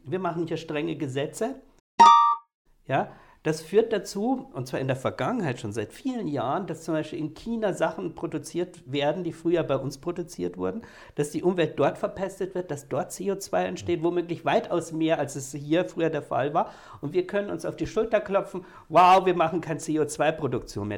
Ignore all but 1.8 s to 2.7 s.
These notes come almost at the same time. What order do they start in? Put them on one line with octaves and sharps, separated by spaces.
A#5 D#6 D6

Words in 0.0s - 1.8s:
Wir machen hier strenge Gesetze.